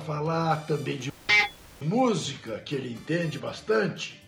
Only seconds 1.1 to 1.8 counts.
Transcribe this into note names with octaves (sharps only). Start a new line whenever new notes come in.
G#3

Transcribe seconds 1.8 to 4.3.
música, que ele entende bastante,